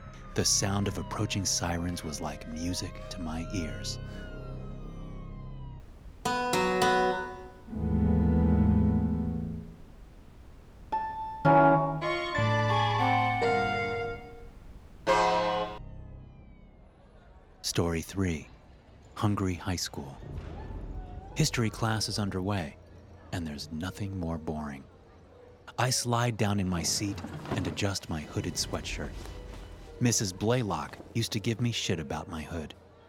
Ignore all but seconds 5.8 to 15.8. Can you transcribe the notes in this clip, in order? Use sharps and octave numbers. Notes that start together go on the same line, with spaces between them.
B3
F#3
B3
D#2 G#2 E3 G#3 A3 B3
A5
D#3 E3 F#3 C#4
F4 D#5 C#6
A2 D4 A5 B5 D6 A6
G#4 C#6
C4 F#5
G2 A#2 D3 A#4 F5
G#2 F3 C5